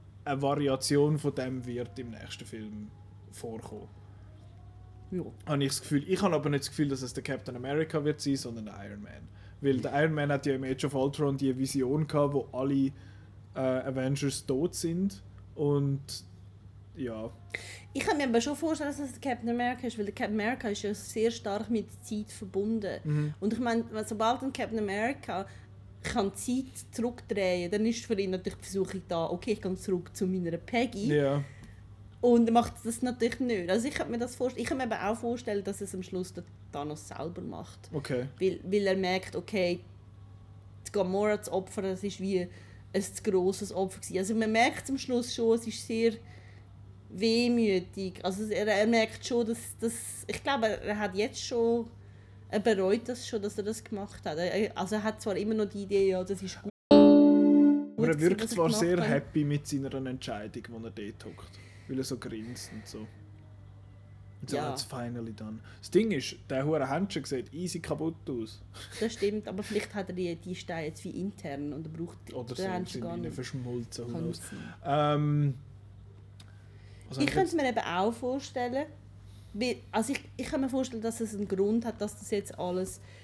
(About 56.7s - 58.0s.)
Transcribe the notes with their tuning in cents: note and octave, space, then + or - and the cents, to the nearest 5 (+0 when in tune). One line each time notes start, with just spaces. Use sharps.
G#3 +0 D4 -20 F4 +0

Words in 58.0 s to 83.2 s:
Aber er gewesen, wirkt was zwar gemacht sehr hat. happy mit seiner Entscheidung, wo er dort hockt. Weil er so grinst und so. Und so Ja. hat's finally done. Das Ding ist, der hure Händchen sieht easy kaputt aus. Das stimmt, aber vielleicht hat er die, die Steine jetzt wie intern und er braucht Oder so den sind Händchen gar nicht. verschmolzen. Ähm, was hab Ich könnte jetzt- es mir eben auch vorstellen. Also ich, ich kann mir vorstellen, dass es einen Grund hat, dass das jetzt alles